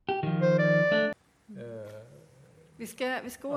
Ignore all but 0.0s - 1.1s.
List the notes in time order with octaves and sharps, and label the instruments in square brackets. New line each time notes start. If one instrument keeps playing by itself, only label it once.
[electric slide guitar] G4
D#3 F3
[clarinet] C5
D5
[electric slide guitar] A3 D4